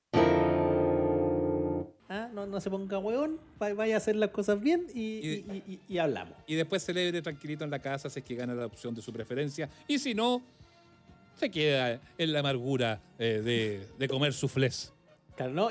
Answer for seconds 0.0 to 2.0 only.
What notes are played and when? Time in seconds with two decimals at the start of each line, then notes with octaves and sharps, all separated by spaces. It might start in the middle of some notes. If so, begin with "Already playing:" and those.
0.13 F2 D3 D#3 F3 E4 A#4